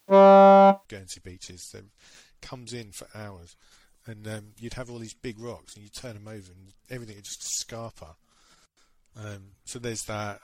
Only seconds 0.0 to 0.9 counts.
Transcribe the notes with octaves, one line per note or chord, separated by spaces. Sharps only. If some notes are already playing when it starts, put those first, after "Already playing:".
G3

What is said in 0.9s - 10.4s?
Guernsey beaches. It comes in for hours. And um, you'd have all these big rocks, and you turn them over, and everything is just scarper. Um, so there's that.